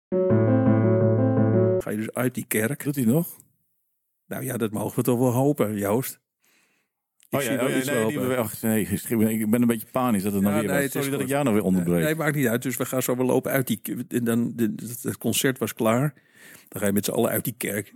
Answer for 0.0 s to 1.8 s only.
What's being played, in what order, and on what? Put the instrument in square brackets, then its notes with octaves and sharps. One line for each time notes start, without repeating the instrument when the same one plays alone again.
[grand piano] F#3
A2
C4
A2
F#3
A2
C4
A2
F#3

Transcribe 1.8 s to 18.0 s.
Ga je dus uit die kerk. Doet hij nog? Nou ja, dat mogen we toch wel hopen, Joost. Ik oh ja, oh, ja nee, die, nee, ik ben een beetje panisch dat het ja, nog weer nee, was. Sorry dat ik jou nog weer onderbreek. Nee, maakt niet uit. Dus we gaan zo wel lopen uit die... En dan, de, het concert was klaar. Dan ga je met z'n allen uit die kerk.